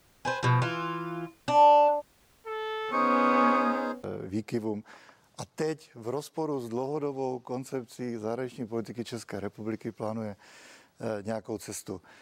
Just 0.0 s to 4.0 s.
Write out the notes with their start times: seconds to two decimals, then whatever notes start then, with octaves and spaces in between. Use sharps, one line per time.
0.25 G#4 B4 C5
0.43 B2 F3
0.62 E3 F4
1.48 D4
2.47 A4
2.93 B3 C#4 D#4 G#4 C5 C#6 D#6